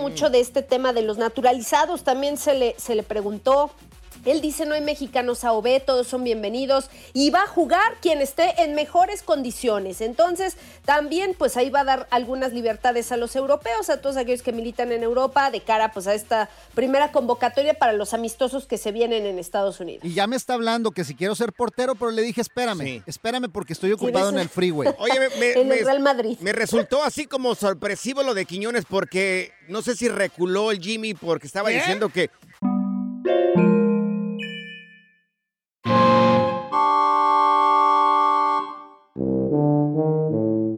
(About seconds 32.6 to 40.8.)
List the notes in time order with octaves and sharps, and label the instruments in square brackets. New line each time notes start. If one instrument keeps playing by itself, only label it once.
[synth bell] G3 B3
F4 F#4 C5 C#5 D#5 F5
F3 G#3 A#4 D#7
A6 D7 D#7 F#7
[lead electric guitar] F#2 A#2 [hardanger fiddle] C5 G#5
[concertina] D4 G4 C6 C#6
[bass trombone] C2
D3
D#3
A2